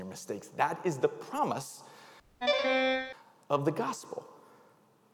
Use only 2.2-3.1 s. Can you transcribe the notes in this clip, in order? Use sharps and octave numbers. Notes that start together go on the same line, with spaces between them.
B3
D5
C5
C#5
C4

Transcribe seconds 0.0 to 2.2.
your mistakes. That is the promise